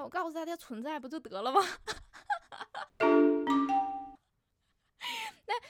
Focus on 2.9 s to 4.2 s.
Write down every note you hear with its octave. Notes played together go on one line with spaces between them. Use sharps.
D4 F4 G4 A4 E5
C#4 D6
G5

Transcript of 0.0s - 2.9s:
我告诉大家存在不就得了吗？”